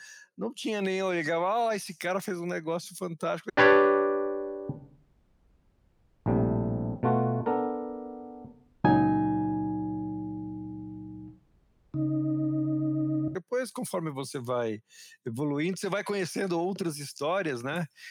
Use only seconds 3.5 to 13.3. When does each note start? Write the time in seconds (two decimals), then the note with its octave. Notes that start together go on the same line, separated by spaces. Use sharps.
3.57 D4 G4 B4 C#5
6.26 A#1 A2 C3 G3
7.03 B2 A3 F4 F#4
7.46 B3 D4 A4 A#4
8.84 C#2 A#2 F#3 D#4 G#5
11.94 C#3 D#4